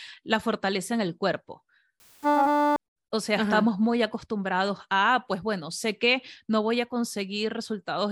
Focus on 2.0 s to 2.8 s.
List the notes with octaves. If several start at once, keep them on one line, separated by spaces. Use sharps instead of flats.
D4
C#4
D4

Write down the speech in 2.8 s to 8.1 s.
O sea, estamos muy acostumbrados a, pues bueno, sé que no voy a conseguir resultados